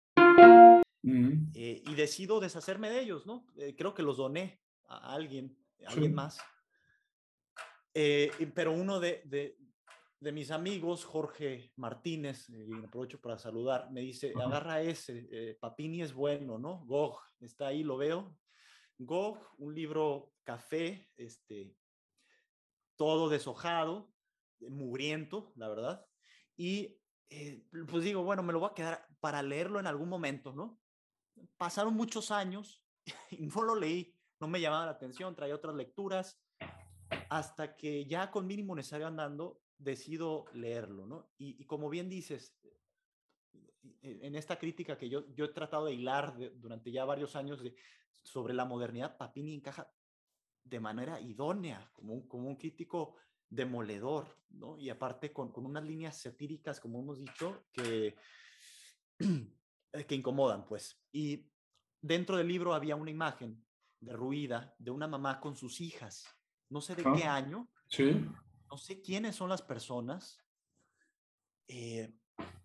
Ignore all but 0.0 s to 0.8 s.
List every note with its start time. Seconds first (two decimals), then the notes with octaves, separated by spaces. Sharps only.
0.17 F4
0.38 A#3 F4 F5